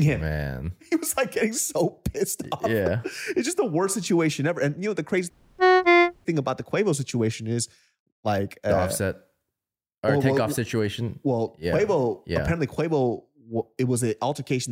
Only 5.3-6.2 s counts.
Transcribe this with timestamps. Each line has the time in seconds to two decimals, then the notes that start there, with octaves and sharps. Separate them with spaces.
5.61 F#4
5.86 F4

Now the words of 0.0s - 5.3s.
him. man. He was like getting so pissed off. Yeah. It's just the worst situation ever. And you know, the crazy